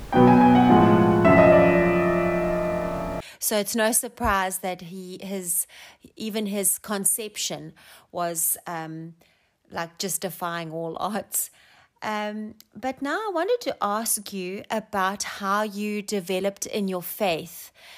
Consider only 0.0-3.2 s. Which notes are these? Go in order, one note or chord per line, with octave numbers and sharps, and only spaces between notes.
B2 F#3 B3 G5
G#5
G#5
F#5
A2 F3 G#3
F#2 C#3 F3 E5
D#5
D5